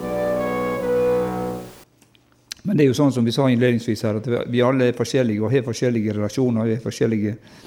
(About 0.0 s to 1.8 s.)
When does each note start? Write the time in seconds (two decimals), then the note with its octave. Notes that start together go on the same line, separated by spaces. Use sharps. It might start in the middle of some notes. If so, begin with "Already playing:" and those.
Already playing: B1 B2 G#3 B3 D5
0.34 C#5
0.77 B1 A#2 F#3 B3 B4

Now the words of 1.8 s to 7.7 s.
Men det er jo sånn som vi sa innledningsvis her, at vi alle er forskjellige og har forskjellige relasjoner og har forskjellige